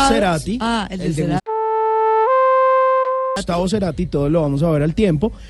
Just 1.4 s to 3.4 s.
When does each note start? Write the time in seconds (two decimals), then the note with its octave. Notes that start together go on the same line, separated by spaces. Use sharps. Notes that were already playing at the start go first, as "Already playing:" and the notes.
1.48 A4
2.27 C5
3.05 C5